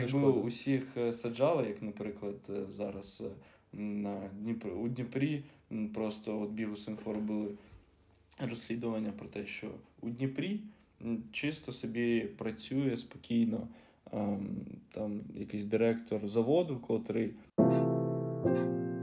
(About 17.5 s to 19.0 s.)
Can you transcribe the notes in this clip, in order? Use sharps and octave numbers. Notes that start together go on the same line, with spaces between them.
C3 E3 A3 C4 F4
A#2 F3 C4 G4 C5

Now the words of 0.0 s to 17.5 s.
Якби шкоду. усіх е, саджали, як, наприклад, е, зараз е, на Дніпр... у Дніпрі просто от Бігус.Інфо робили розслідування про те, що у Дніпрі чисто собі працює спокійно ем, там якийсь директор заводу, котрий